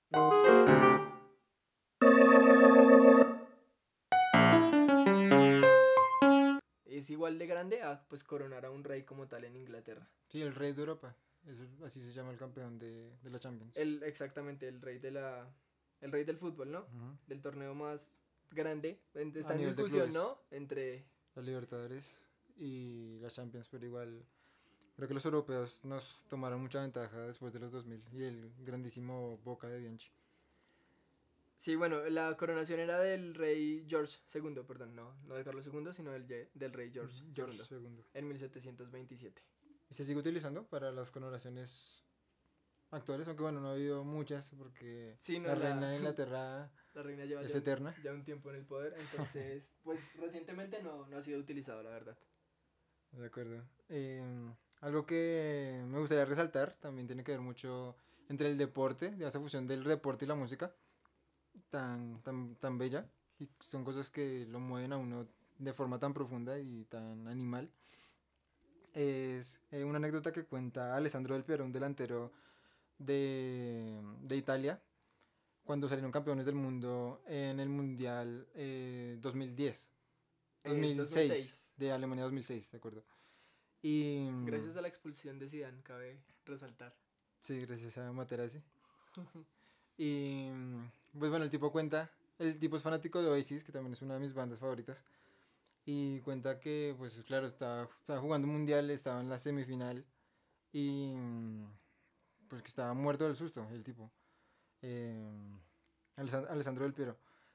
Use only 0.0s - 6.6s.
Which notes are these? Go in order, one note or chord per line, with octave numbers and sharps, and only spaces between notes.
D#3 F#5 C6
G#4
A#3 F#4 C5
D2 C3
G4
A#3 C4 C#5 D#5 A5
F#5
A#1
E4
D4
C#4
G3
C#3
C5
C6
C#4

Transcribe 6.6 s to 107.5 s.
es igual de grande a pues coronar a un rey como tal en Inglaterra. Sí, el rey de Europa. Eso, así se llama el campeón de, de la Champions. El, exactamente, el rey de la. El rey del fútbol, ¿no? Del torneo más grande. Está A en discusión. ¿no? Entre. La Libertadores y la Champions, pero igual creo que los europeos nos tomaron mucha ventaja después de los 2000 y el grandísimo Boca de Bianchi. Sí, bueno, la coronación era del rey George II, perdón, no, no de Carlos II, sino del, del rey George, George II, II. en 1727. Y se sigue utilizando para las coronaciones actuales, aunque bueno, no ha habido muchas porque Sí, no, la la- reina de Inglaterra La reina lleva es ya, eterna. ya un tiempo en el poder, entonces, pues recientemente no, no ha sido utilizado, la verdad. De acuerdo. Eh, algo que me gustaría resaltar también tiene que ver mucho entre el deporte, de esa fusión del deporte y la música, tan, tan, tan bella, y son cosas que lo mueven a uno de forma tan profunda y tan animal. Es eh, una anécdota que cuenta Alessandro Del Piero, un delantero de, de Italia, cuando salieron campeones del mundo en el Mundial eh, 2010. Eh, 2006, 2006. de Alemania 2006, de acuerdo. Y Gracias a la expulsión de Zidane, cabe resaltar. Sí, gracias a Materazzi. y pues bueno, el tipo cuenta, el tipo es fanático de Oasis, que también es una de mis bandas favoritas. Y cuenta que, pues claro, estaba, estaba jugando un mundial, estaba en la semifinal y pues que estaba muerto del susto, el tipo. Eh, Alessand- Alessandro del Piero.